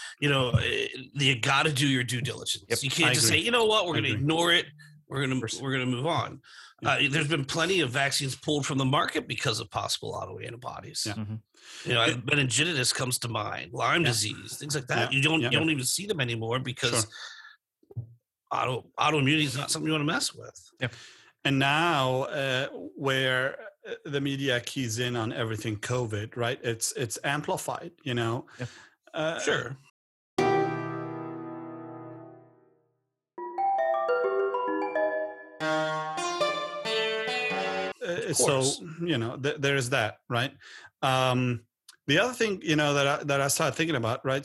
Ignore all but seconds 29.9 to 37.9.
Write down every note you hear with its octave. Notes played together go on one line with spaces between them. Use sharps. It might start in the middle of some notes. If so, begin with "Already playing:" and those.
B2 D#3 E4 G4
F4
G5
E5
D6
B4
G4
B4
B5
D#4
G#5
D#5
D#3
F4
D5
A3
B3
F#2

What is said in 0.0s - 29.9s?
you know, eh, you got to do your due diligence. Yep, you can't I just agree. say, you know what, we're going to ignore it. We're going to we're going to move on. Uh, there's been plenty of vaccines pulled from the market because of possible autoantibodies. Yeah. Mhm. You know, meningitis comes to mind, Lyme Yeah. disease, things like that. Yeah, You don't yeah. you don't even see them anymore because Sure. auto autoimmunity is not something you want to mess with. And and now uh, where uh, the media keys in on everything COVID, right? It's it's amplified, you know. Yeah. Uh, sure.